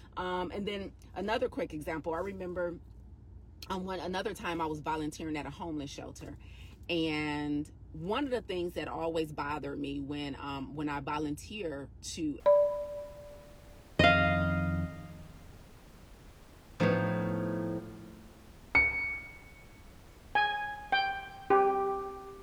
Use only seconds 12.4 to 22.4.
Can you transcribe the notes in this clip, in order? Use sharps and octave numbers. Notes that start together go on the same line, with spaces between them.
D5 B5
F2 D#3 D#5 F5
A2 F3 B3 D#4 C#5
C#7
G#5
G5
G4